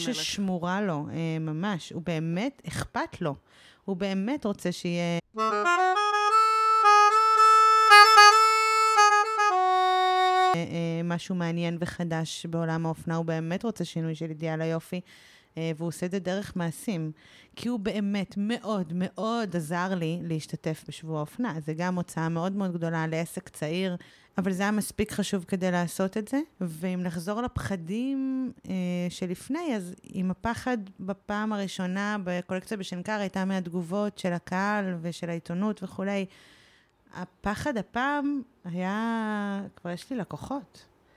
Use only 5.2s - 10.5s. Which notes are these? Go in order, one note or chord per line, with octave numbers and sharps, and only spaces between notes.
A3
G#3
F4
F#4
G#4
G#4
A4
G#4
A4
A4
G#4
A4
G#4
A4
G#4
G#4
A4
G#4
F#4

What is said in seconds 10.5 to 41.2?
אה, משהו מעניין וחדש בעולם האופנה, הוא באמת רוצה שינוי של אידיאל היופי. אה, והוא עושה את זה דרך מעשים, כי הוא באמת מאוד מאוד עזר לי להשתתף בשבוע האופנה. זה גם הוצאה מאוד מאוד גדולה לעסק צעיר, אבל זה היה מספיק חשוב כדי לעשות את זה. ואם נחזור לפחדים אה, שלפני, אז עם הפחד בפעם הראשונה בקולקציה בשנקר הייתה מהתגובות של הקהל ושל העיתונות וכולי. הפחד הפעם היה, כבר יש לי לקוחות,